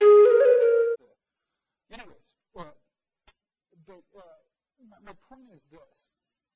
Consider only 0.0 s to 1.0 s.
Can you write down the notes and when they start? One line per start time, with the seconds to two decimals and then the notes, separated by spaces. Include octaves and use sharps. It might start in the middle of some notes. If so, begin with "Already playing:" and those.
0.01 G#4
0.25 B4
0.30 A#4
0.40 C#5
0.45 B4
0.61 A#4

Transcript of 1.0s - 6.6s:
the. Anyways, well, but uh, my, point is this: